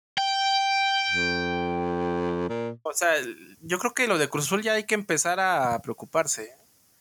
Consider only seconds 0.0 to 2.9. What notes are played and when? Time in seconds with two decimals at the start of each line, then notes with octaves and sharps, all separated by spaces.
0.18 G5
1.11 F2
2.49 A#2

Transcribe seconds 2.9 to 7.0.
O sea, yo creo que lo de Cruz Azul ya hay que empezar a preocuparse.